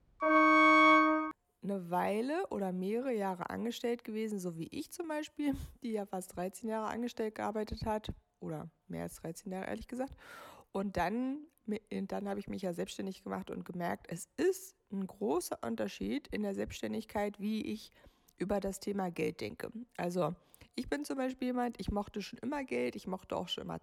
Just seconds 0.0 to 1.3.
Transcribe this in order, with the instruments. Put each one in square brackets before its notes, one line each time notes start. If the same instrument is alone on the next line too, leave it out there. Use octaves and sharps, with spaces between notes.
[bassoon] D#4 [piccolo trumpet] C#6